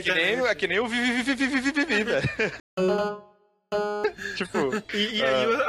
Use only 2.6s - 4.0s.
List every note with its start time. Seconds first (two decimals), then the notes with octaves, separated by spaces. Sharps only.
2.78 F#3
2.88 G#3
2.98 G#3
3.72 G#3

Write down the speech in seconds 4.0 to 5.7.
tipo. E, e aí uh...